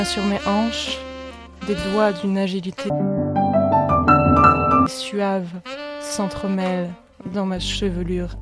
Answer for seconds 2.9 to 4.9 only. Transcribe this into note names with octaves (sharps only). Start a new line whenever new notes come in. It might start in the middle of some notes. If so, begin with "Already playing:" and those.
Already playing: D3
G3
G1
G3 G5
G2 E5
D3 A5
E1 D6
D3 E6
E1
D6
E1 E6
D6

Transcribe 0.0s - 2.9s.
sur mes hanches, des doigts d'une agilité